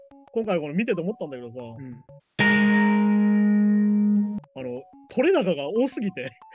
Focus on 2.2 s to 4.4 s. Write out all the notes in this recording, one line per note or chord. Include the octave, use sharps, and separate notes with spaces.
G#3 A#4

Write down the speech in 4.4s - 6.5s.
あの、取れ高が多すぎて、